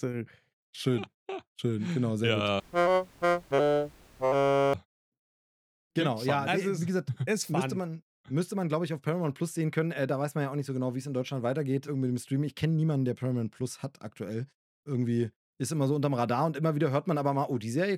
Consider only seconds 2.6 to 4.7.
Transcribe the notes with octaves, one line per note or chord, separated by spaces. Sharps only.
F3
F#3
F3
C#3
D3
C3
C#3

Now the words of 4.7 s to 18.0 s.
gut. Genau, ja, Also wie gesagt, es müsste man, müsste man, glaube ich, auf Paramount Plus sehen können. Äh, da weiß man ja auch nicht so genau, wie es in Deutschland weitergeht, irgendwie mit dem Stream. Ich kenne niemanden, der Paramount Plus hat aktuell. Irgendwie ist immer so unterm Radar und immer wieder hört man aber mal, oh, die Serie